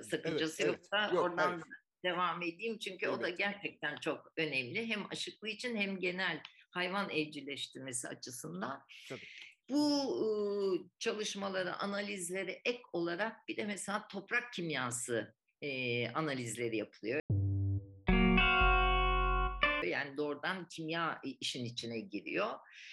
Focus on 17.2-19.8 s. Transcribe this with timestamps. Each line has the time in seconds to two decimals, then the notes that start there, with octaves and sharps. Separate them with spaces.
17.30 G2
18.08 D#1 F#3 A#3
18.37 F#4 C5 F5
18.61 F#1
19.63 D4 C5 D5